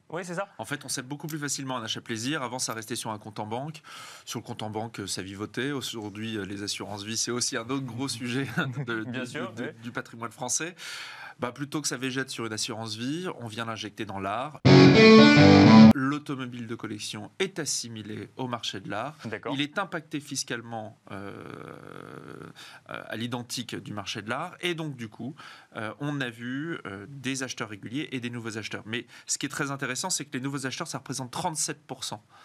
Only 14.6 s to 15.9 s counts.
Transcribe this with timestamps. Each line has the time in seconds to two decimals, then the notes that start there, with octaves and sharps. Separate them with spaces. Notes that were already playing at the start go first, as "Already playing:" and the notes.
14.66 C#3 F#3
14.95 A3
15.18 D4
15.36 G2 D3
15.66 A2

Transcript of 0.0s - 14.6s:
Oui, c'est ça. En fait, on cède beaucoup plus facilement à un achat plaisir. Avant, ça restait sur un compte en banque. Sur le compte en banque, ça vivotait. Aujourd'hui, les assurances vie, c'est aussi un autre gros sujet du patrimoine français bah, plutôt que ça végète sur une assurance vie, on vient l'injecter dans l'art.